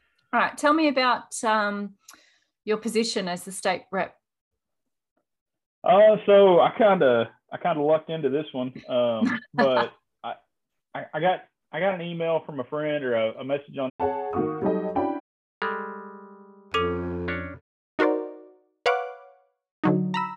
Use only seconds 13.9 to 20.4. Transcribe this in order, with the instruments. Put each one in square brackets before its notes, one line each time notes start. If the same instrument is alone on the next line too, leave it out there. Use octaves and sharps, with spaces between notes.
[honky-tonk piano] G#4 C#5 F#5 A5
D#3 A#3 F#4 C#6 D#6
F#3 G3 D#4 G4 A4 D#5
C#4 D4 E4 F#4 G5 B5
[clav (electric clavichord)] G3 G#3 [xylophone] A4
[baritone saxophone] F2 [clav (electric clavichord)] C#4 [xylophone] A4 D6 D#7
[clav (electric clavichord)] C#4 D4 C#5
[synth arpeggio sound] D#4 F#4 A#4 C5 D5
B4 C#5 F5 F#5 D6 F#6
D3 F#3 D#4
A#5 B5 E6